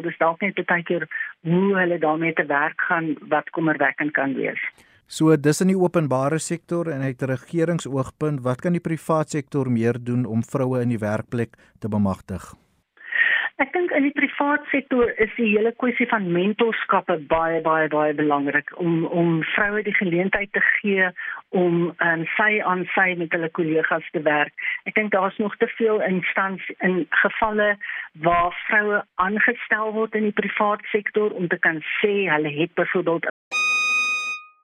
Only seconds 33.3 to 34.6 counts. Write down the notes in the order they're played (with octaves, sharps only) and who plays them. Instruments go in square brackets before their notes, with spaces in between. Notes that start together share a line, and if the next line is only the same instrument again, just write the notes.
[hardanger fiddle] D#6